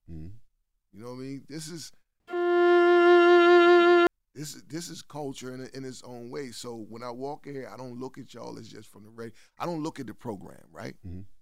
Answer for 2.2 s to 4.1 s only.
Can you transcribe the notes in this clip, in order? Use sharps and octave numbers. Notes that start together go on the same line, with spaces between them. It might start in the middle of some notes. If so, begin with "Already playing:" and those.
F4